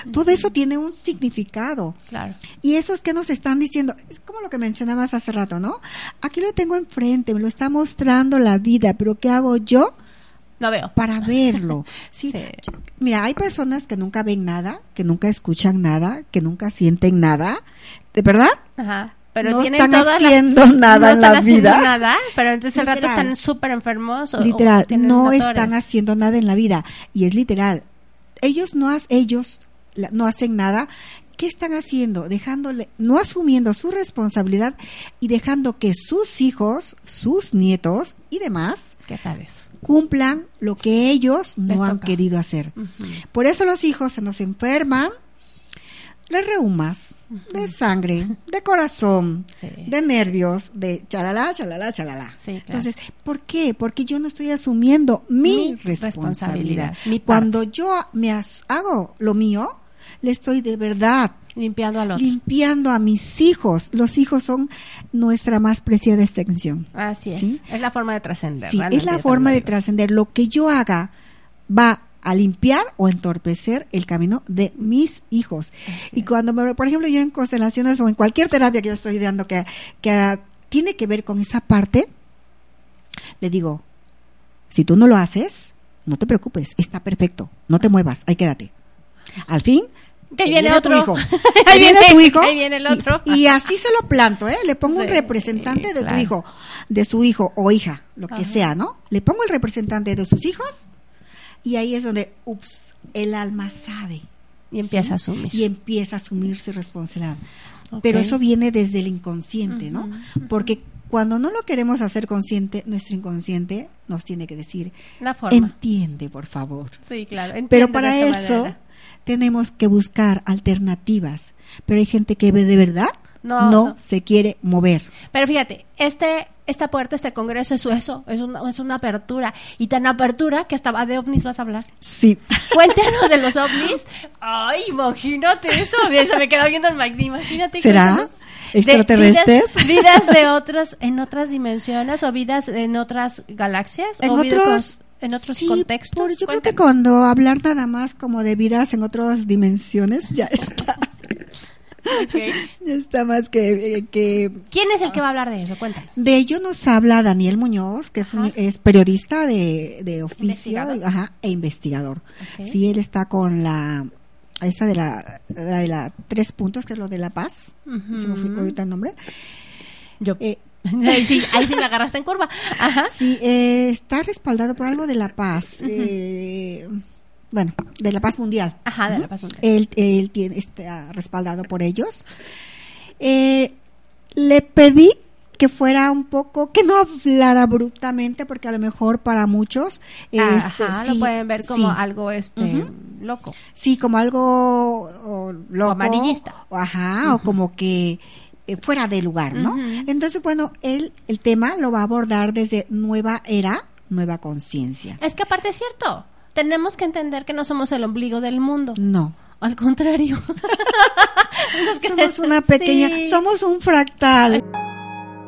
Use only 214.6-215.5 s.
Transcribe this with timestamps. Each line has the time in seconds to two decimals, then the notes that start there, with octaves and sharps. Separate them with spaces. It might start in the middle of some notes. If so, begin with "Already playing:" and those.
Already playing: G#2 D#3 F#3
214.74 G#5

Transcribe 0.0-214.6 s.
Todo eso tiene un significado. Claro. Y esos que nos están diciendo, es como lo que mencionabas hace rato, ¿no? Aquí lo tengo enfrente, me lo está mostrando la vida, pero ¿qué hago yo Veo. para verlo? Sí. Sí. Mira, hay personas que nunca ven nada, que nunca escuchan nada, que nunca sienten nada, ¿de verdad? Ajá. Pero no tienen están haciendo nada no en están la haciendo vida. nada, pero entonces al rato Literal. están súper enfermos. o- literal, no están haciendo nada en la vida y es literal. Ellos no has- ellos no hacen nada. ¿Qué están haciendo? Dejándole, no asumiendo su responsabilidad y dejando que sus hijos, sus nietos y demás ¿Qué tal eso? cumplan lo que ellos Les no han querido hacer. Por eso los hijos se nos enferman de reumas, de sangre, de corazón, Sí. de nervios, de chalala, chalala, chalala. Sí, claro. Entonces, ¿por qué? Porque yo no estoy asumiendo mi, Mi responsabilidad. responsabilidad, mi parte. Cuando yo me hago lo mío, le estoy de verdad Limpiando al otro. limpiando a mis hijos. Los hijos son nuestra más preciada extensión. Así es. ¿Sí? Es la forma de trascender. Sí, es la forma de trascender. Lo que yo haga va a limpiar o entorpecer el camino de mis hijos. Y cuando, me, por ejemplo, yo en constelaciones o en cualquier terapia que yo estoy dando que, que tiene que ver con esa parte, le digo, si tú no lo haces, no te preocupes, está perfecto, no te muevas, ahí quédate. Al fin, Que ahí viene tu otro. hijo. Ahí viene viene- tu hijo. ahí viene el y- otro. Y, así se lo planto, ¿eh? Le pongo un Sí, representante de claro. tu hijo, de su hijo o hija, lo que sea, ¿no? Le pongo el representante de sus hijos y ahí es donde, ups, el alma sabe. Y empieza ¿sí? a asumir. Y empieza a asumir su responsabilidad. Pero eso viene desde el inconsciente, ¿no? Porque cuando no lo queremos hacer consciente, nuestro inconsciente nos tiene que decir, La forma. entiende, por favor. Sí, claro. Pero para eso manera. Tenemos que buscar alternativas. Pero hay gente que de verdad No, no, no. se quiere mover. Pero fíjate, este, esta puerta, este congreso es eso, es una, es una apertura. Y tan apertura que hasta de ovnis vas a hablar. Sí. Cuéntanos de los ovnis. Ay, imagínate eso. Se me quedó viendo el Mike. Imagínate. ¿Será? De ¿Extraterrestres? Vidas, vidas de otras, en otras dimensiones o vidas en otras galaxias En o otros, en otros sí, contextos. por- yo creo que cuando hablar nada más como de vidas en otras dimensiones, ya está. Ok. ya está más que, eh, que ¿Quién es el que va a hablar de eso? Cuéntanos. De ello nos habla Daniel Muñoz, que es, un- es periodista de, de oficio ajá, e investigador. Ok. Sí, él está con la esa de la, la de la tres puntos, que es lo de la paz. Ujú. Se me fue ahorita el nombre. Yo. Eh, ahí, sí, ahí sí me agarraste en curva. Ajá. sí, eh, está respaldado por algo de la paz. eh, bueno, de la paz mundial. Ajá, de la paz mundial. Él, él tiene, está respaldado por ellos. Eh, le pedí que fuera un poco, que no hablara abruptamente, porque a lo mejor para muchos, este, Ajá, sí, lo pueden ver como sí, algo este loco. sí, como algo o, loco, amarillista. o ajá, o como que eh, fuera de lugar, ¿no? Entonces, bueno, él, el tema lo va a abordar desde nueva era, nueva conciencia. Es que aparte es cierto, tenemos que entender que no somos el ombligo del mundo. No. Al contrario. Somos una pequeña, Sí. somos un fractal.